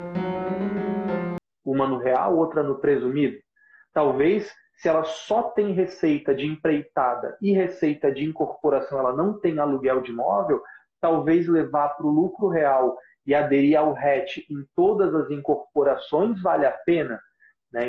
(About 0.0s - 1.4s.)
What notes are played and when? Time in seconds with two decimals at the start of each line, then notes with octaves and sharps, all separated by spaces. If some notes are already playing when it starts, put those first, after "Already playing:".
Already playing: F3
0.15 F#3
0.35 F#3
0.46 G3
0.61 G#3
0.77 F#3
1.08 F3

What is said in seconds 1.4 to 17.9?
uma no real, outra no presumido. Talvez se ela só tem receita de empreitada e receita de incorporação, ela não tem aluguel de imóvel, talvez levar para o lucro real e aderir ao RET em todas as incorporações vale a pena. Né?